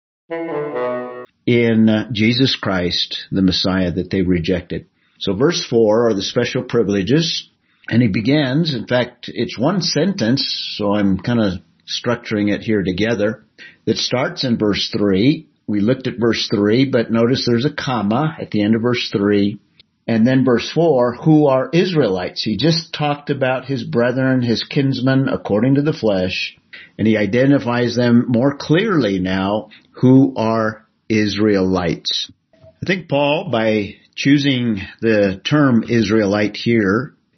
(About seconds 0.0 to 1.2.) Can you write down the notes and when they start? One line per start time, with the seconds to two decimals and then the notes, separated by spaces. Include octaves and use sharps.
0.30 E3
0.47 E3
0.51 D3
0.74 B2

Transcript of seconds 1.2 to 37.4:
in uh, Jesus Christ, the Messiah that they rejected. So verse 4 are the special privileges, and he begins, in fact, it's one sentence, so I'm kind of structuring it here together, that starts in verse 3, we looked at verse 3, but notice there's a comma at the end of verse 3. And then verse 4, who are Israelites? He just talked about his brethren, his kinsmen according to the flesh, and he identifies them more clearly now who are Israelites. I think Paul, by choosing the term Israelite here,